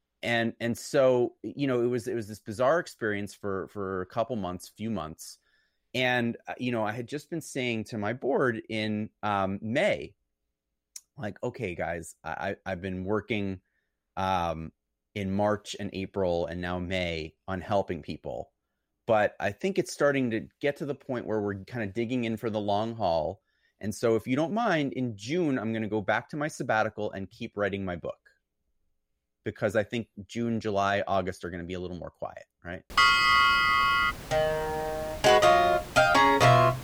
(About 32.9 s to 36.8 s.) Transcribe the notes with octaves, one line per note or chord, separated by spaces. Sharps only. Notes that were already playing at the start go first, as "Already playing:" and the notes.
C#6 D#6 F6 B6 C7
D#3
G#3 F#4 B4
F#3 F4 D#5
D#5 F5 G5
C#4 G#4 A#5
B2 F4 A#4 E5